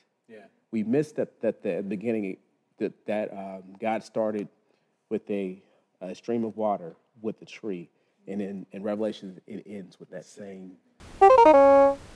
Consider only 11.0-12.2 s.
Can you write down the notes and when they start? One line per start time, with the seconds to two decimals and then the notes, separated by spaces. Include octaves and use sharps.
11.22 G4
11.30 C5
11.38 A#4
11.46 D#4
11.54 C#4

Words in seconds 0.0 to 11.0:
Yeah. we missed that that the beginning that that um, God started with a, a stream of water with the tree, and in, in Revelation it ends with that same